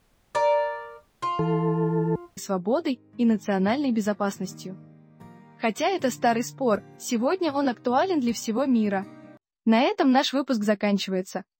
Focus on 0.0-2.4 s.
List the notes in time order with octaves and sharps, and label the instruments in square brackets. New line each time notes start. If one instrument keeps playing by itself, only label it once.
[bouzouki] A#4 D5
F4
[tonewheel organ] E3 A4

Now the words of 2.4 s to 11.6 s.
свободой и национальной безопасностью. Хотя это старый спор, сегодня он актуален для всего мира. На этом наш выпуск заканчивается.